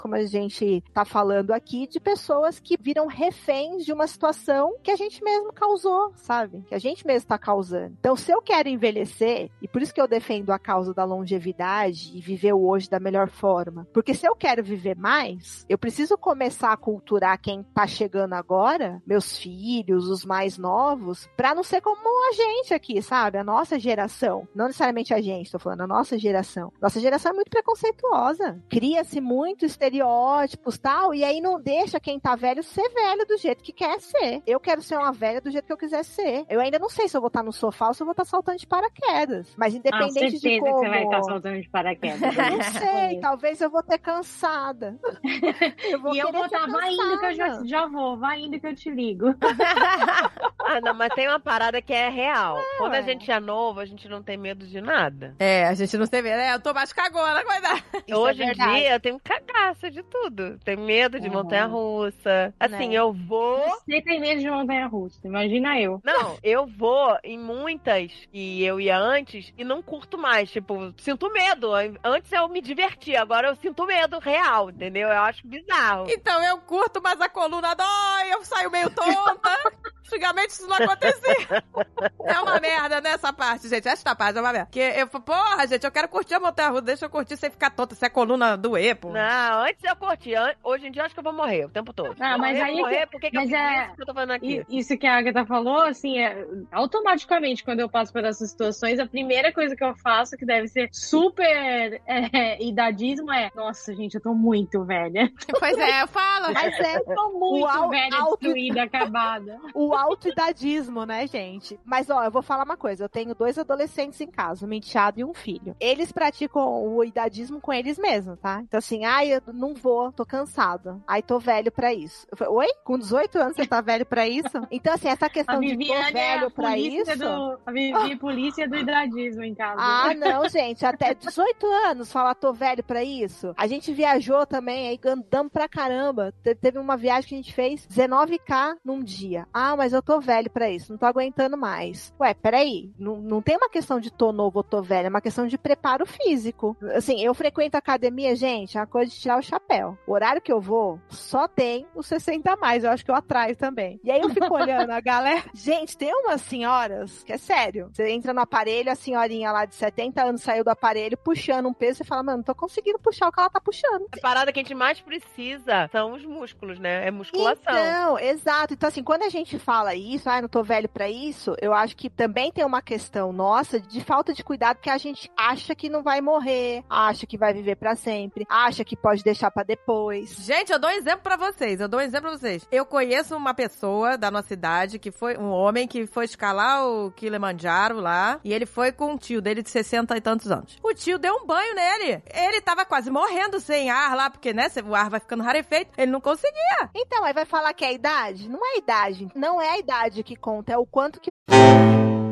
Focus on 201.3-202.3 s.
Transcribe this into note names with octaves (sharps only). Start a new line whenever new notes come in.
A2 C3